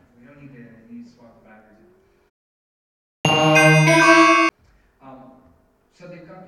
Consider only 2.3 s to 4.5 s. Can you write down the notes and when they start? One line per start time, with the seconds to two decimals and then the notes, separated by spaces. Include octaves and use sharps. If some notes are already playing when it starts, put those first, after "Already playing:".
3.25 D#3 F7
3.55 G6 C7 D#7
3.87 E4 C#7 D#7
4.00 C#6 D6 G6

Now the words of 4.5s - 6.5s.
Um, so they've got